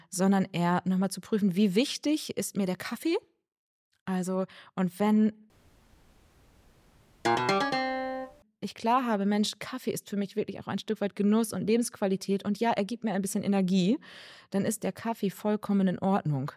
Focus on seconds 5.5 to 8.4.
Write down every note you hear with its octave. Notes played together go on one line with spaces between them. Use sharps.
A#2
B2
G3
C#4
C4